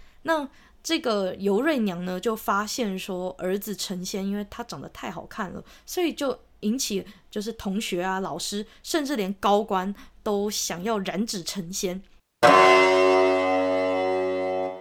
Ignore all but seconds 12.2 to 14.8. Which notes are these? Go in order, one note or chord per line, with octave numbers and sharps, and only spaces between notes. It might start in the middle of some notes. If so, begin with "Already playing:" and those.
F#2 A#2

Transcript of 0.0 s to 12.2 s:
那这个尤瑞娘呢，就发现说儿子成仙，因为他长得太好看了，所以就引起就是同学啊、老师，甚至连高官都想要染指成仙，